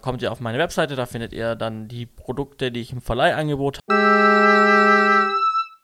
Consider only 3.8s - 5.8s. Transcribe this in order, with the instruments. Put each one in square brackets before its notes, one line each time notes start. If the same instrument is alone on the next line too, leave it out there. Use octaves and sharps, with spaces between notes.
[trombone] G#3 [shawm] G4 [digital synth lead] E6